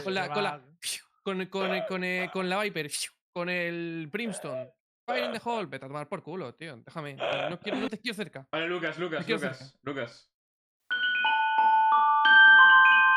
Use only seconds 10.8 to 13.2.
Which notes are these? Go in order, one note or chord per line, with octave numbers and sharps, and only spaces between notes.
F#6 G7
F#7
D#7
A5 F#7
A5
D6
G6 G7
G7
C6
F#7
D#7
C6 F#7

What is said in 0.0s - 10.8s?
Con la- que con va- la- con, con, con, con la Viper, con el Brimstone. Fire in the hole. Vete a tomar por culo, tío. Déjame. No, quiero, no te quiero cerca. Vale, Lucas, Lucas, Lucas, Lucas.